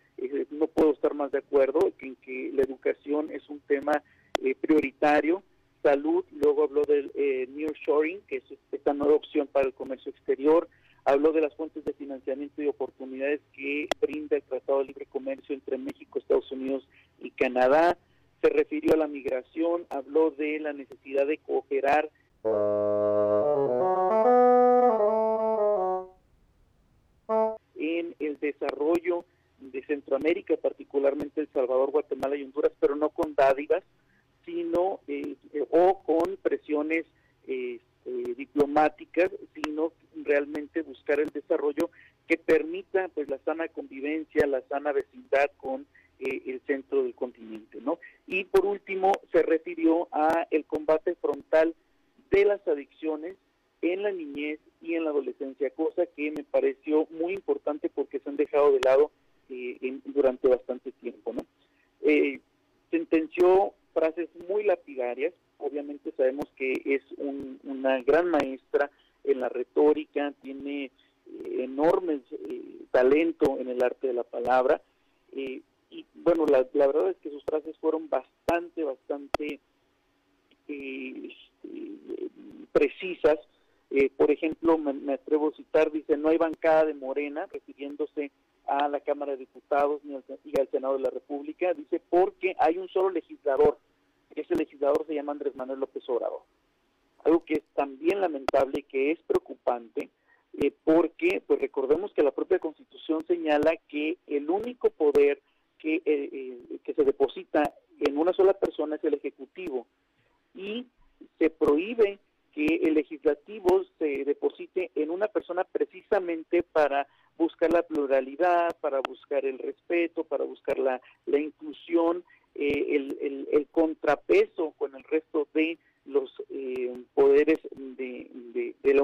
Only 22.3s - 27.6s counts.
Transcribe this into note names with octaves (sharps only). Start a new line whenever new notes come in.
A2
G#2
D3
C#3
B2
F#3
F#3
A3
B3
B3
A3
G#3
A3
A3
G#3
F#3
A3